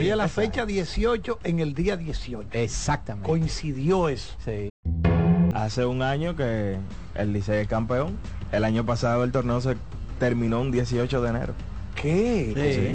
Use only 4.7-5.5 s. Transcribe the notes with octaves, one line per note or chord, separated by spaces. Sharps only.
E2
E2
F3